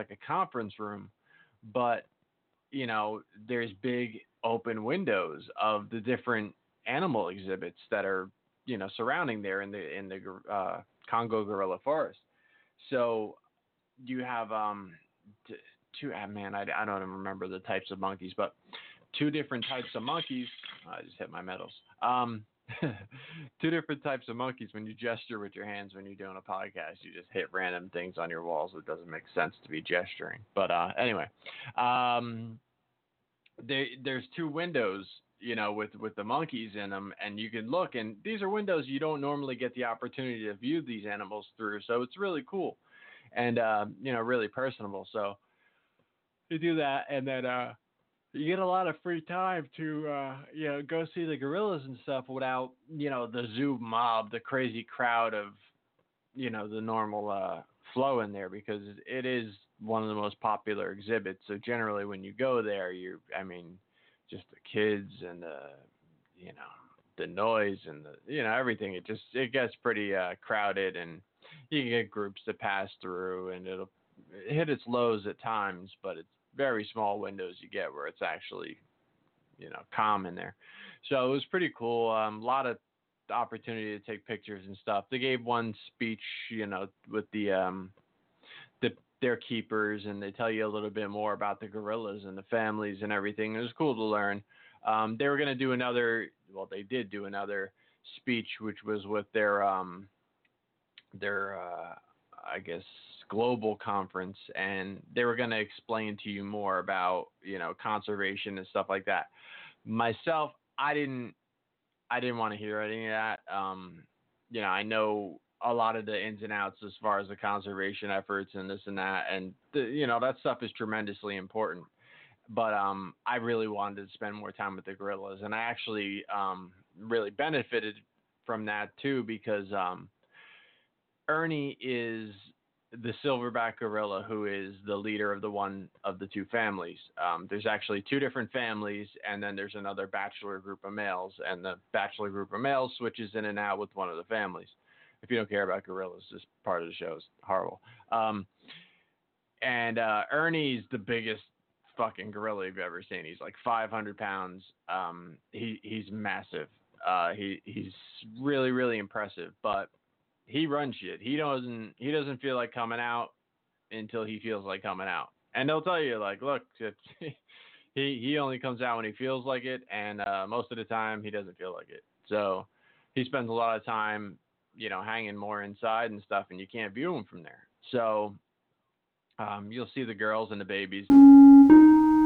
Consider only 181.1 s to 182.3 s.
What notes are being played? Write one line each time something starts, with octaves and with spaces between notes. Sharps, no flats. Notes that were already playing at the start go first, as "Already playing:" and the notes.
Already playing: C#4
D#4